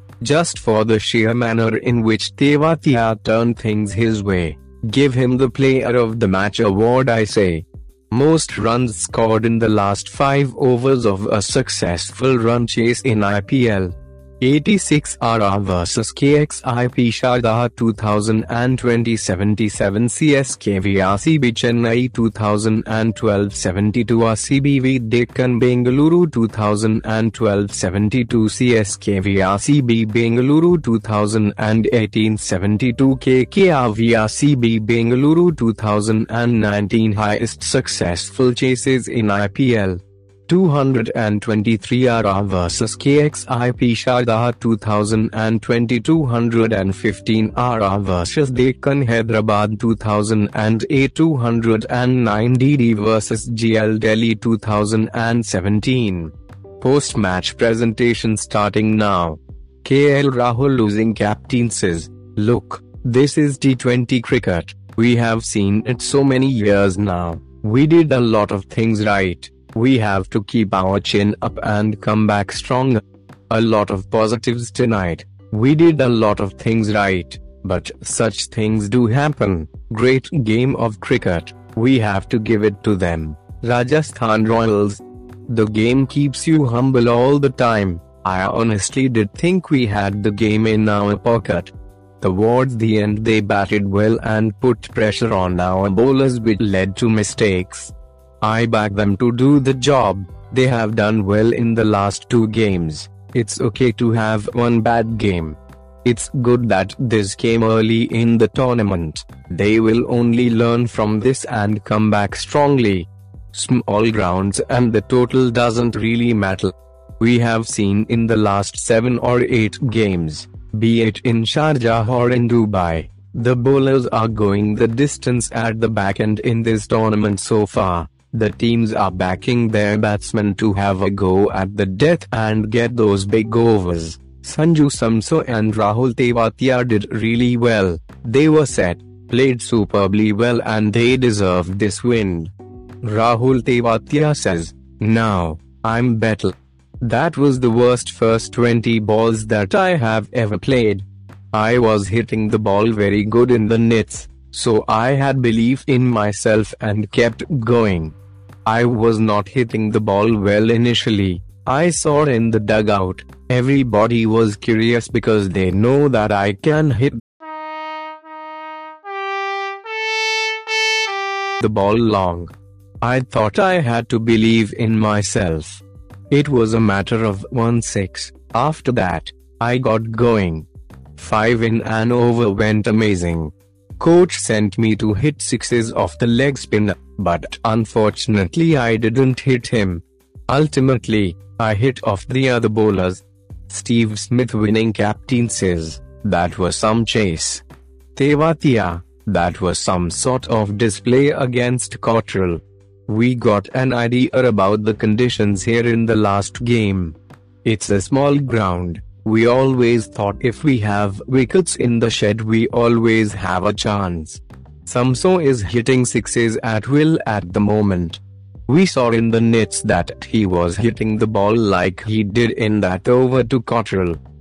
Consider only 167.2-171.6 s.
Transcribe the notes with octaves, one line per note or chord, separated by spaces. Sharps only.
D#4
D#4
G4
A4
A4
G4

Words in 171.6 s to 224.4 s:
the ball long. I thought I had to believe in myself. It was a matter of 1 6. After that, I got going. 5 in and over went amazing. Coach sent me to hit sixes off the leg spinner, but unfortunately I didn't hit him. Ultimately, I hit off the other bowlers. Steve Smith winning captain says, that was some chase. Tewatia, that was some sort of display against Cottrell. We got an idea about the conditions here in the last game. It's a small ground. We always thought if we have wickets in the shed we always have a chance. Samson is hitting sixes at will at the moment. We saw in the nets that he was hitting the ball like he did in that over to Cottrell.